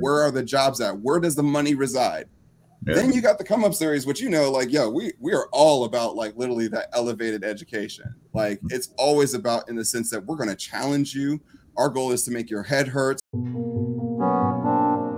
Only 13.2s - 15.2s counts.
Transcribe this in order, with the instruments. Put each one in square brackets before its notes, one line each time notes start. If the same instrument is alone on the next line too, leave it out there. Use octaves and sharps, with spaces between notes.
[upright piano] B2
A#3
B2
A#3
[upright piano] F#3 [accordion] B3 C#4
[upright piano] B2
[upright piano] A#3 [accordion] C4 D4
[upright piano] A#3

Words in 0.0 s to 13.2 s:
where are the jobs at? Where does the money reside? Yeah. Then you got the come up series, which you know, like, yo, we we are all about like literally that elevated education. Like mm-hmm. it's always about in the sense that we're gonna challenge you. Our goal is to make your head hurt.